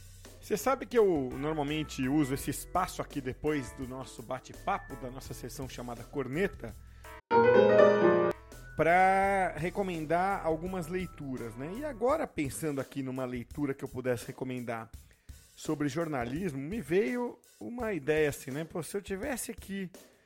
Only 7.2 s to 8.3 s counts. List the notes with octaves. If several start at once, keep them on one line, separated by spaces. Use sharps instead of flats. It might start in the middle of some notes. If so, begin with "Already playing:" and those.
A#2 A#4
B4
G#3 C5
D#5
G#3 D5
F3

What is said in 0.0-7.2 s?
Você sabe que eu normalmente uso esse espaço aqui depois do nosso bate-papo, da nossa sessão chamada Corneta,